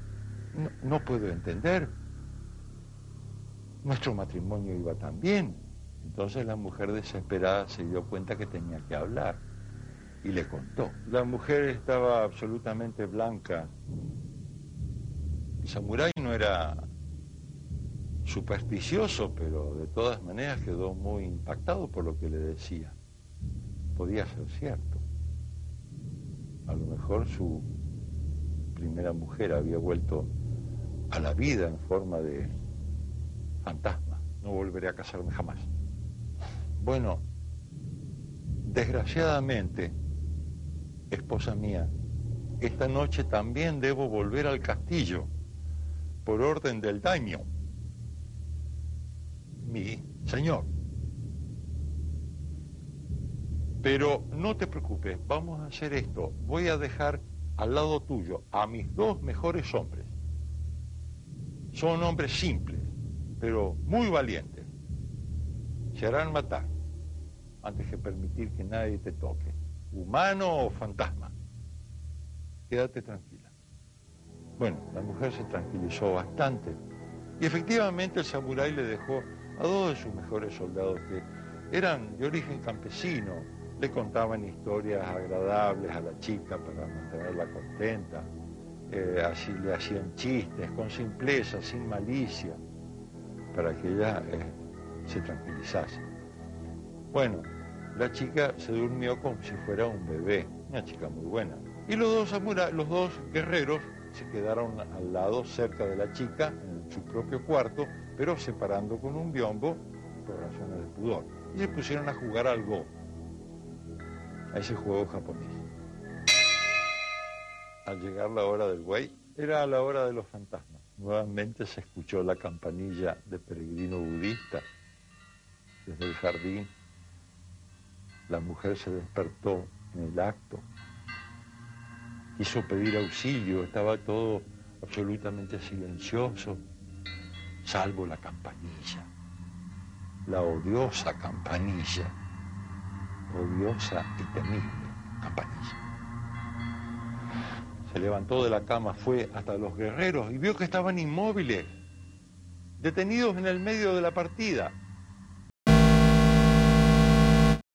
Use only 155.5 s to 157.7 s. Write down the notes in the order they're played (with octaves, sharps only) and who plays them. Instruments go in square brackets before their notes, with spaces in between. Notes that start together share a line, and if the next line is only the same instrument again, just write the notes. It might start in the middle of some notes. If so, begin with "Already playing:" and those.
[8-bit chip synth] A1 D#3 A3